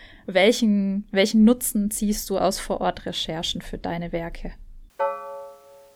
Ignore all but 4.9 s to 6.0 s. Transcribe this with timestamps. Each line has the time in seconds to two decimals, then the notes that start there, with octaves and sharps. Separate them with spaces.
4.99 G#4 C#5 F5 A5 E6